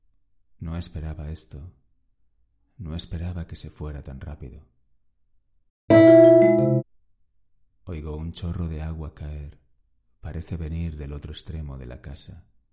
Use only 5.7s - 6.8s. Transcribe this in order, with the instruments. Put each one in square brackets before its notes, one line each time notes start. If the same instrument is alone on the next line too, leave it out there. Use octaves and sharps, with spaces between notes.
[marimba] B2 [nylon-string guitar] E4
[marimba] F4
F4
G#3
C3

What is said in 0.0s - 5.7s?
No esperaba esto. No esperaba que se fuera tan rápido.